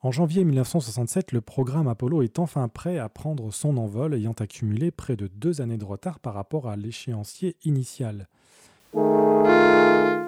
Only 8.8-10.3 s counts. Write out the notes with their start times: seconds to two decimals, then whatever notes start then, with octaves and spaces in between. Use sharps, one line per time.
8.95 D#3 A3 G#4
9.46 F4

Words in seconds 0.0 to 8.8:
En janvier 1967, le programme Apollo est enfin prêt à prendre son envol, ayant accumulé près de deux années de retard par rapport à l'échéancier initial.